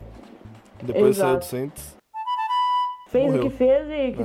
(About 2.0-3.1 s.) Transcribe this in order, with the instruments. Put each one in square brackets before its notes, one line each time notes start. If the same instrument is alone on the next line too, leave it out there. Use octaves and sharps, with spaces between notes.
[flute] A5
B5
A5
B5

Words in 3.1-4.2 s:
Fez morreu. o que fez e que é.